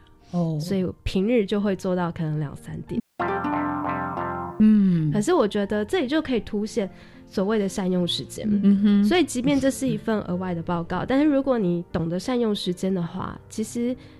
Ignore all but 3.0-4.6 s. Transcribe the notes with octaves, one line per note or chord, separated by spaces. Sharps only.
F2 C3 G3 F4
G4
D4
F2 C3 G3
F2 C3 G3
F2 C3 G3 F4